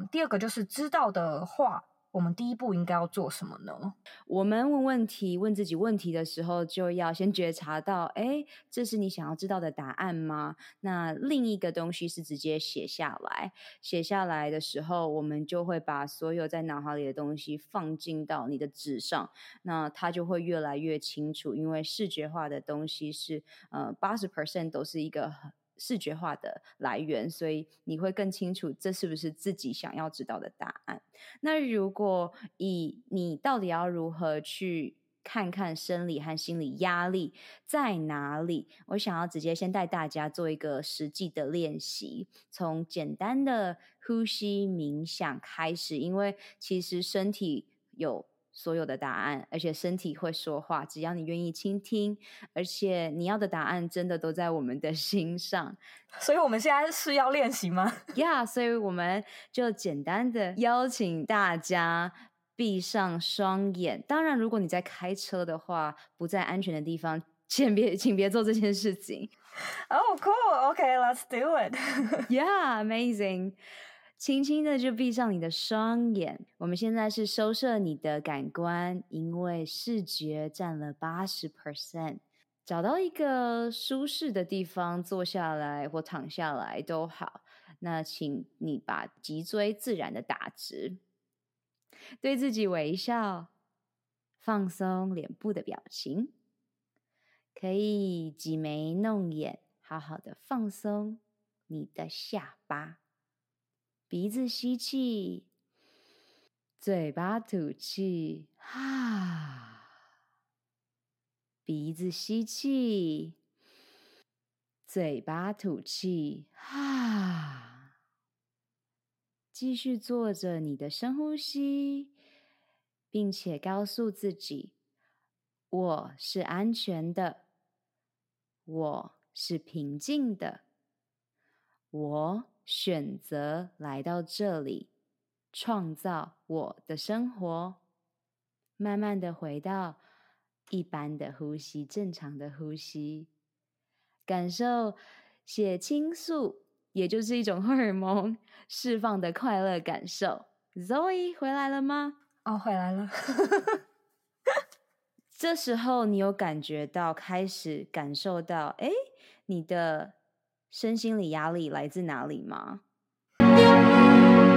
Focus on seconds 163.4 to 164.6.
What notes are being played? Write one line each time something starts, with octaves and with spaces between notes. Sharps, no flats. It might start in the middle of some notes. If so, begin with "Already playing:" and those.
Already playing: A#2 F#3 A#3 C#4
A#4
B4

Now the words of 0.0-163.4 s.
第二个就是知道的话，我们第一步应该要做什么呢？我们问问题、问自己问题的时候，就要先觉察到，诶，这是你想要知道的答案吗？那另一个东西是直接写下来。写下来的时候，我们就会把所有在脑海里的东西放进到你的纸上，那它就会越来越清楚。因为视觉化的东西是，呃，八十 percent 都是一个很。视觉化的来源，所以你会更清楚这是不是自己想要知道的答案。那如果以你到底要如何去看看生理和心理压力在哪里，我想要直接先带大家做一个实际的练习，从简单的呼吸冥想开始，因为其实身体有。所有的答案，而且身体会说话，只要你愿意倾听，而且你要的答案真的都在我们的 心上。所以我们现在是要练习吗？Yeah，所以我们就简单的邀请大家 闭上双眼。当然，如果你在开车的话，不在安全的地方，请别请别做这件事情。Oh, cool. Okay, let's do it. Yeah, amazing. 轻轻的就闭上你的双眼，我们现在是收摄你的感官，因为视觉占了八十 percent。找到一个舒适的地方坐下来或躺下来都好。那请你把脊椎自然的打直，对自己微笑，放松脸部的表情，可以挤眉弄眼，好好的放松你的下巴。鼻子吸气，嘴巴吐气，哈。鼻子吸气，嘴巴吐气，哈。继续做着你的深呼吸，并且告诉自己：我是安全的，我是平静的，我。选择来到这里，创造我的生活，慢慢的回到一般的呼吸，正常的呼吸，感受血清素，也就是一种荷尔蒙释放的快乐感受。Zoe 回来了吗？哦，回来了。这时候你有感觉到，开始感受到，哎，你的。身心理压力来自哪里吗？